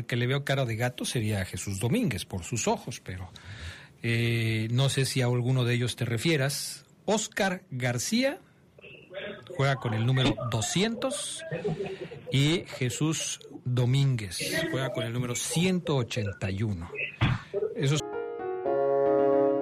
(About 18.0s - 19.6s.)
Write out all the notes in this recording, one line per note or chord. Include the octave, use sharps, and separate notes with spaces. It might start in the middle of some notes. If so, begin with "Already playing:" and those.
Already playing: D#4 F4 G#4
A#4
F#4
C#3 F4
D#4
C#4
D#4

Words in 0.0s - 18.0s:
que le veo cara de gato sería Jesús Domínguez por sus ojos, pero eh, no sé si a alguno de ellos te refieras. Oscar García juega con el número 200 y Jesús Domínguez juega con el número 181. Esos